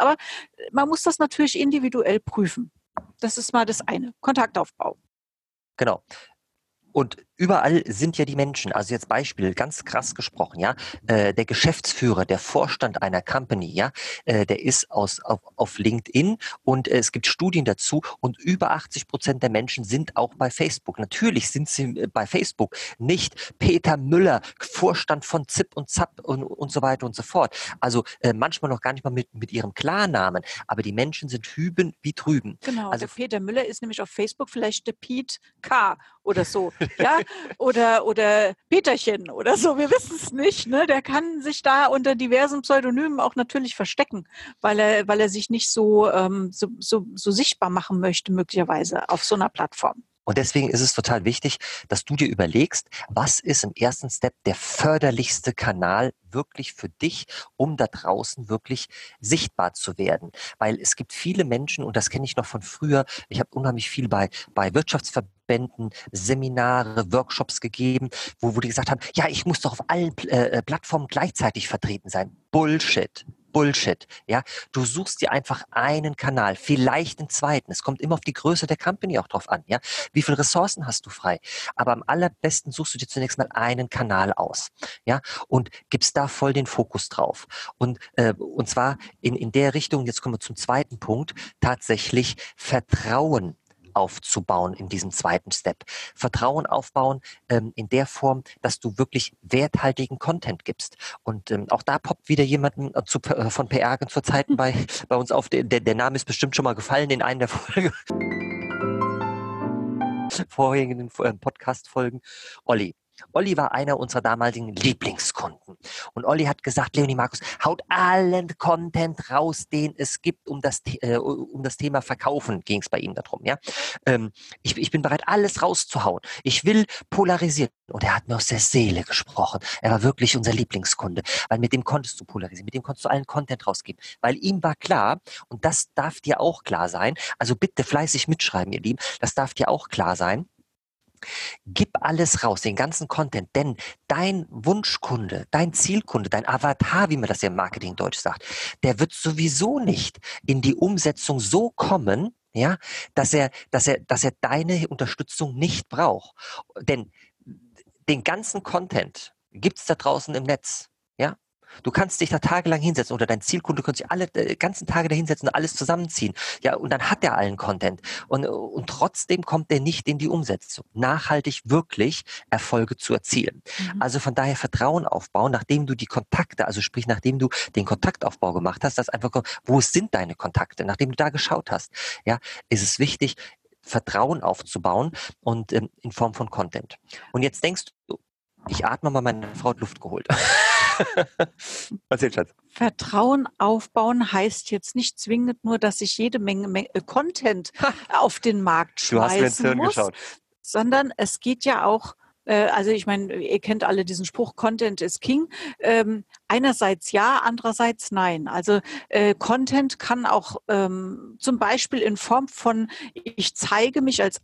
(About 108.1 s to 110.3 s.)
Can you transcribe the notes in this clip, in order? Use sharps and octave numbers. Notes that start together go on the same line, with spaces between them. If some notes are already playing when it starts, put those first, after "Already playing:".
Already playing: G2 F3 A3 C4 E4
C7
B6
D7
C7
D7
F6
A2 G3 C4 E6
C6
A5
B2 A3 D4
G5